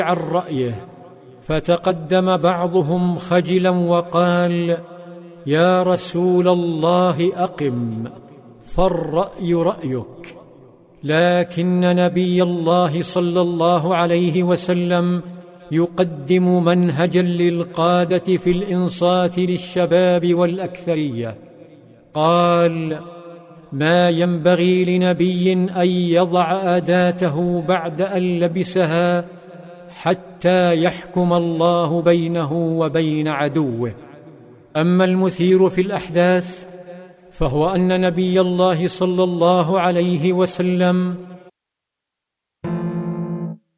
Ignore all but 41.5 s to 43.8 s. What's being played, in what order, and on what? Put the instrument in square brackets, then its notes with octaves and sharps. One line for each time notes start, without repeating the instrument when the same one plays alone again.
[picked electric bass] E3 A3 [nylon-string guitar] F3